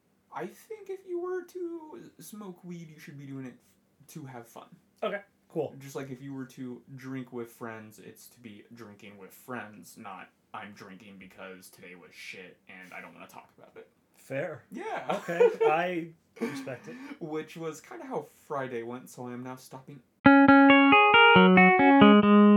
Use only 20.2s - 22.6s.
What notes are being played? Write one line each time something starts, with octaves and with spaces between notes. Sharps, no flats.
C#4
C#4
C#5
G#4
A#4
F#3
F#4
C#4
G#3
G#3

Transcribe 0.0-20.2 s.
I think if you were to smoke weed, you should be doing it to have fun. Okay, cool. Just like if you were to drink with friends, it's to be drinking with friends, not I'm drinking because today was shit and I don't want to talk about it. Fair. Yeah. Okay, I respect it. Which was kind of how Friday went, so I am now stopping